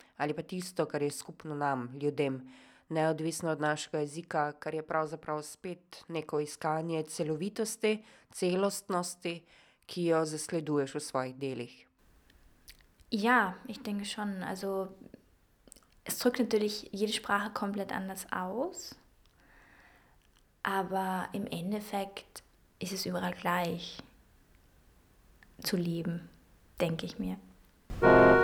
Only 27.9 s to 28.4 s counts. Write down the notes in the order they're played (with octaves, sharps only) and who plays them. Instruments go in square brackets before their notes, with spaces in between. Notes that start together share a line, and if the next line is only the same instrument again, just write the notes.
[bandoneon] C3 F3 G#3 F#4 A#4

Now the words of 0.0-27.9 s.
ali pa tisto, kar je skupno nam, ljudem, neodvisno od našega jezika, kar je pravzaprav spet neko iskanje celovitosti, celostnosti, ki jo zasleduješ v svojih delih. Ja, ich denke schon. Also es drückt natürlich jede Sprache komplett anders aus, aber im Endeffekt ist es überall gleich zu leben, denke ich mir.